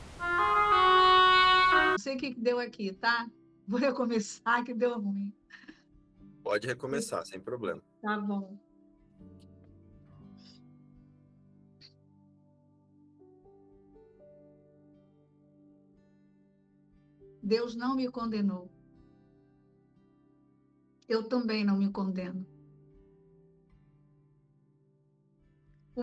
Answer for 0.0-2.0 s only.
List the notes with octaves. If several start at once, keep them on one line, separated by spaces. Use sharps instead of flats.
F4
G#4
G#4
F#4
D#4